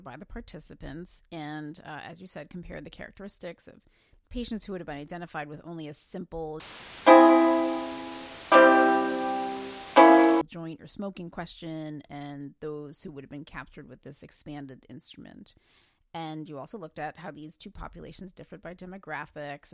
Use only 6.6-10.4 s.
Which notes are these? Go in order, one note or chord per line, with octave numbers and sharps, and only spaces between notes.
C4 E4 G#4
G3 C4 E4 G4
A#3 C#4 E4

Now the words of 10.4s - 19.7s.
joint or smoking question and those who would have been captured with this expanded instrument. And you also looked at how these two populations differed by demographics